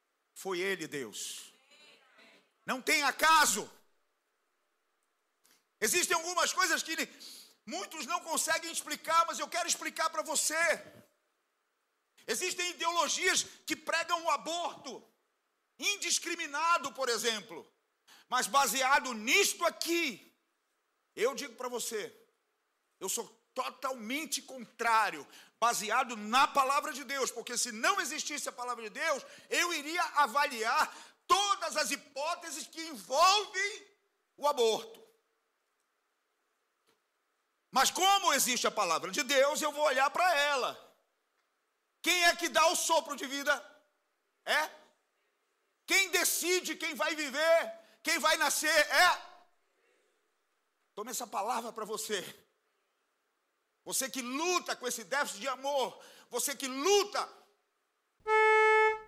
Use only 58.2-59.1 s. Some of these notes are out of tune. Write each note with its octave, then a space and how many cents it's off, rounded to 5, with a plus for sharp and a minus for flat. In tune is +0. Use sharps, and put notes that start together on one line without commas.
A4 -20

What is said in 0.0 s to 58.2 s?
foi Ele, Deus. Não tem acaso. Existem algumas coisas que muitos não conseguem explicar, mas eu quero explicar para você. Existem ideologias que pregam o aborto indiscriminado, por exemplo, mas baseado nisto aqui, eu digo para você, eu sou totalmente contrário, baseado na palavra de Deus, porque se não existisse a palavra de Deus, eu iria avaliar todas as hipóteses que envolvem o aborto. Mas como existe a palavra de Deus, eu vou olhar para ela. Quem é que dá o sopro de vida? É? Quem decide quem vai viver, quem vai nascer? É? Tome essa palavra para você. Você que luta com esse déficit de amor, você que luta